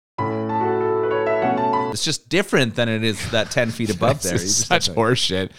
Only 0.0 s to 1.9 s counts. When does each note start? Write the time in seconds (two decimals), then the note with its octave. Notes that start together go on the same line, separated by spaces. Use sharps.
0.18 A2 A3 C#4 B5
0.49 A5
0.61 F#4
0.64 A4
0.81 A4
1.03 B4
1.11 C#5
1.26 E5
1.42 B2 A3 C#4 F#5
1.57 A5
1.73 B5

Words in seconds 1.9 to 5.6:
It's just different than it is that 10 feet above there. This You is just such have to- horse shit.